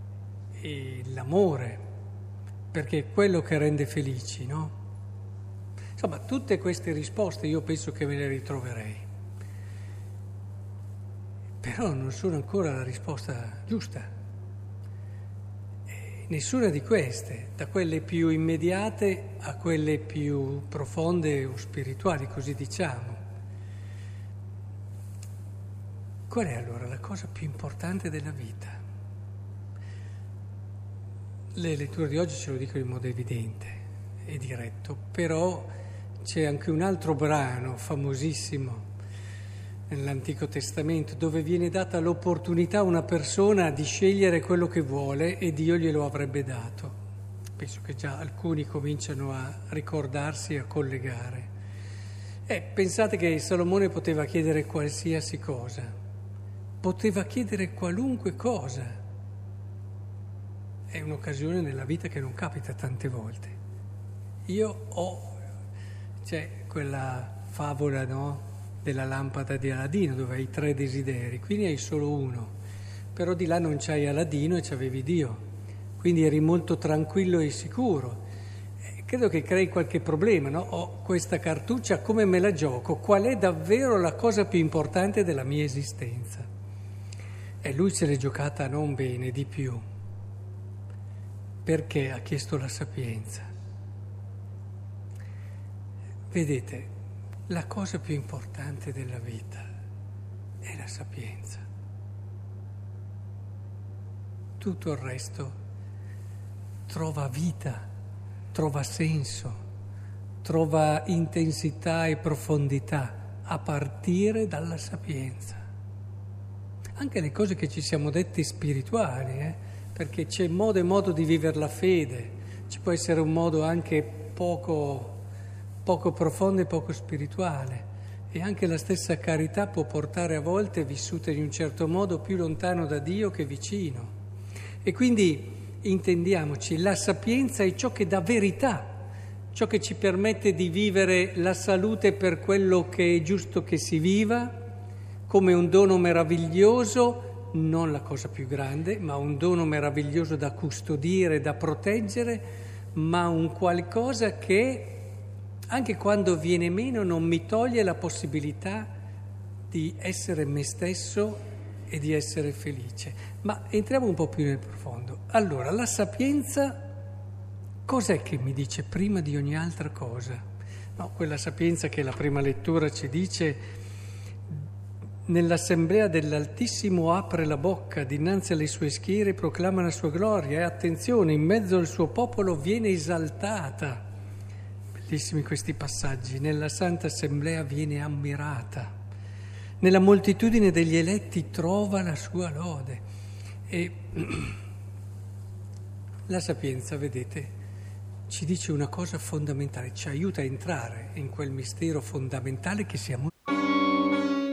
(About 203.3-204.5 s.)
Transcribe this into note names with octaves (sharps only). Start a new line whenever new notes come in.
G2 C#4 C#6
C#4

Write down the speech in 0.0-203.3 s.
e l'amore, perché è quello che rende felici, no? Insomma, tutte queste risposte io penso che me le ritroverei. Però non sono ancora la risposta giusta. Nessuna di queste, da quelle più immediate a quelle più profonde o spirituali, così diciamo. Qual è allora la cosa più importante della vita? Le letture di oggi ce lo dicono in modo evidente e diretto, però c'è anche un altro brano famosissimo nell'Antico Testamento dove viene data l'opportunità a una persona di scegliere quello che vuole e Dio glielo avrebbe dato. Penso che già alcuni cominciano a ricordarsi e a collegare. Eh, pensate che Salomone poteva chiedere qualsiasi cosa, poteva chiedere qualunque cosa. È un'occasione nella vita che non capita tante volte. Io ho c'è quella favola no, della lampada di Aladino dove hai tre desideri, qui ne hai solo uno, però di là non c'hai Aladino e c'avevi Dio, quindi eri molto tranquillo e sicuro. Eh, credo che crei qualche problema, no? Ho questa cartuccia, come me la gioco? Qual è davvero la cosa più importante della mia esistenza? E lui se l'è giocata non bene, di più. Perché ha chiesto la sapienza? Vedete, la cosa più importante della vita è la sapienza. Tutto il resto trova vita, trova senso, trova intensità e profondità a partire dalla sapienza. Anche le cose che ci siamo detti spirituali, eh? Perché c'è modo e modo di vivere la fede, ci può essere un modo anche poco poco profondo e poco spirituale. E anche la stessa carità può portare a volte, vissute in un certo modo, più lontano da Dio che vicino. E quindi intendiamoci, la sapienza è ciò che dà verità, ciò che ci permette di vivere la salute per quello che è giusto che si viva, come un dono meraviglioso, non la cosa più grande, ma un dono meraviglioso da custodire, da proteggere, ma un qualcosa che anche quando viene meno non mi toglie la possibilità di essere me stesso e di essere felice. Ma entriamo un po' più nel profondo. Allora, la sapienza cos'è che mi dice prima di ogni altra cosa? No, quella sapienza che la prima lettura ci dice nell'assemblea dell'Altissimo apre la bocca, dinanzi alle sue schiere proclama la sua gloria e attenzione, in mezzo al suo popolo viene esaltata bellissimi questi passaggi. Nella Santa Assemblea viene ammirata, nella moltitudine degli eletti trova la sua lode. E la sapienza, vedete, ci dice una cosa fondamentale, ci aiuta a entrare in quel mistero fondamentale che siamo